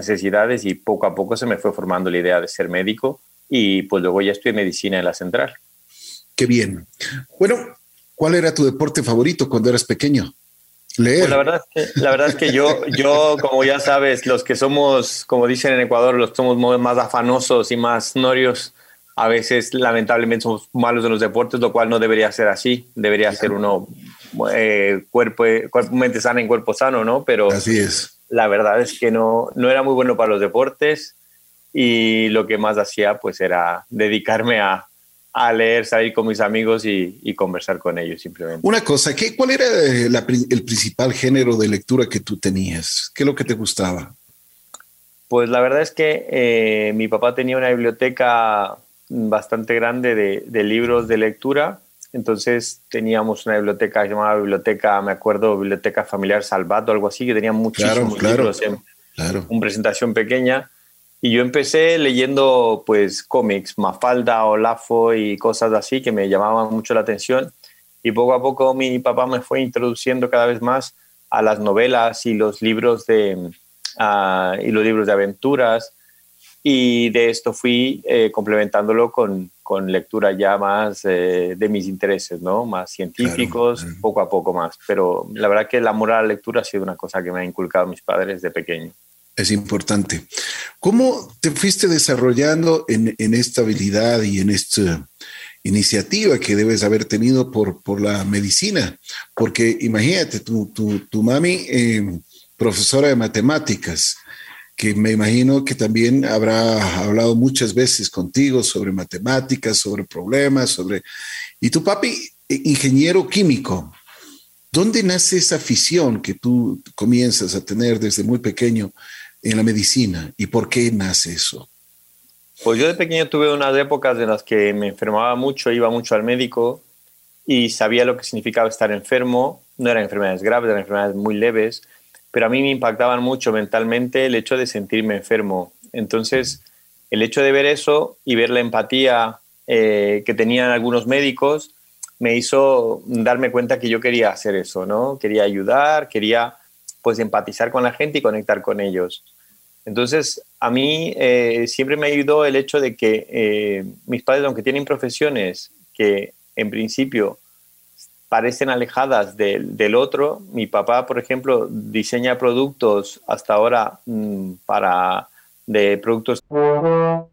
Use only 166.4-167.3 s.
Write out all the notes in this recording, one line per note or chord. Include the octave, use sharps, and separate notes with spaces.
D3
E3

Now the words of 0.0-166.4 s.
necesidades y poco a poco se me fue formando la idea de ser médico y pues luego ya estudié medicina en la central. Qué bien. Bueno, ¿cuál era tu deporte favorito cuando eras pequeño? Leer. Pues la verdad es que, la verdad es que yo, yo, como ya sabes, los que somos, como dicen en Ecuador, los que somos más afanosos y más norios, a veces lamentablemente somos malos en los deportes, lo cual no debería ser así. Debería ser uno eh, cuerpo, cuerpo, mente sana en cuerpo sano, ¿no? Pero así es. La verdad es que no, no era muy bueno para los deportes y lo que más hacía pues era dedicarme a, a leer, salir con mis amigos y, y, conversar con ellos simplemente. Una cosa, ¿qué, ¿cuál era la, el principal género de lectura que tú tenías? ¿Qué es lo que te gustaba? Pues la verdad es que eh, mi papá tenía una biblioteca bastante grande de, de, libros de lectura. Entonces teníamos una biblioteca llamada Biblioteca, me acuerdo, Biblioteca Familiar Salvato, algo así, que tenía muchísimos claro, libros en claro. una presentación pequeña. Y yo empecé leyendo pues cómics, Mafalda, Olafo y cosas así que me llamaban mucho la atención. Y poco a poco mi papá me fue introduciendo cada vez más a las novelas y los libros de, uh, y los libros de aventuras y de esto fui eh, complementándolo con, con, lectura ya más eh, de mis intereses, ¿no? Más científicos, poco a poco más. Pero la verdad que el amor a la lectura ha sido una cosa que me han inculcado mis padres de pequeño. Es importante. ¿Cómo te fuiste desarrollando en, esta habilidad y en esta iniciativa que debes haber tenido por, la medicina? Porque imagínate, tu, tu, tu mami, eh, profesora de matemáticas, que me imagino que también habrá hablado muchas veces contigo sobre matemáticas, sobre problemas, sobre... Y tu papi, eh, ingeniero químico, ¿dónde nace esa afición que tú comienzas a tener desde muy pequeño en la medicina y por qué nace eso? Pues yo de pequeño tuve unas épocas en las que me enfermaba mucho, iba mucho al médico y sabía lo que significaba estar enfermo. No eran enfermedades graves, eran enfermedades muy leves, pero a mí me impactaban mucho mentalmente el hecho de sentirme enfermo. Entonces, el hecho de ver eso y ver la empatía eh, que tenían algunos médicos me hizo darme cuenta que yo quería hacer eso, ¿no? Quería ayudar, quería pues empatizar con la gente y conectar con ellos. Entonces, a mí eh, siempre me ayudó el hecho de que eh, mis padres, aunque tienen profesiones que en principio parecen alejadas del, otro. Mi papá, por ejemplo, diseña productos hasta ahora mm, para de productos